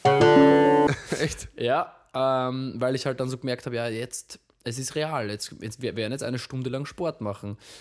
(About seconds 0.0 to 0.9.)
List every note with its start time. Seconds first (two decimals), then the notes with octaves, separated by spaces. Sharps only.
0.05 C#3 F#5
0.20 D3 F4
0.36 C#4
0.51 B4
0.65 C#5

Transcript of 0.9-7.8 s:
Echt? Ja, ähm, weil ich halt dann so gemerkt habe, ja, jetzt, es ist real, jetzt, jetzt, wir werden jetzt eine Stunde lang Sport machen.